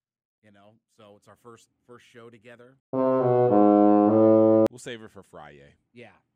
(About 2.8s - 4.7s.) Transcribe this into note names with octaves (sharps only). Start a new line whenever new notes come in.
C3
B2
G#2
A2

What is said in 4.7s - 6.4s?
We'll save it for Friday. Yeah,